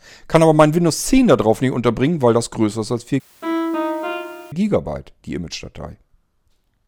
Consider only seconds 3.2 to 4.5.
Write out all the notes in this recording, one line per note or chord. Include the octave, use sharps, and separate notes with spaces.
E4
D#4
F4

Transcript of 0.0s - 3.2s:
kann aber mein Windows 10 da drauf nicht unterbringen, weil das größer ist als 4